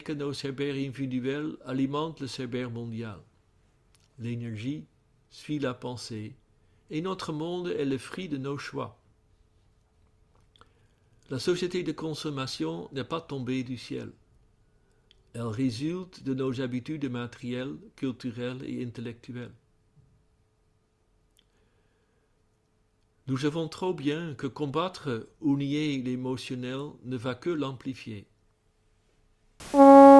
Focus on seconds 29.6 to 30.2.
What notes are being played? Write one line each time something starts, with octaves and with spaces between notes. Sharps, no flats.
C#4